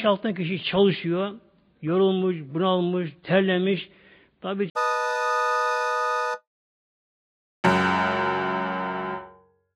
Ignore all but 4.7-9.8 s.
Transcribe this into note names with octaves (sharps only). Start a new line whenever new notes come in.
B4 D#5 A5 D#6
C#2 F#2